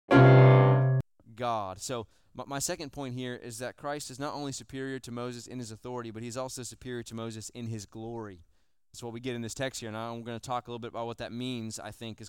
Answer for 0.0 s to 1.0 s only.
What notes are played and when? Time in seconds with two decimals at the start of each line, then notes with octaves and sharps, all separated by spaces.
0.11 G2 C3 C#4 F4 C#5 C6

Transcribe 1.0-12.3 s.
God. So, my second point here is that Christ is not only superior to Moses in his authority, but he's also superior to Moses in his glory. That's what we get in this text here. Now I'm going to talk a little bit about what that means, I think, is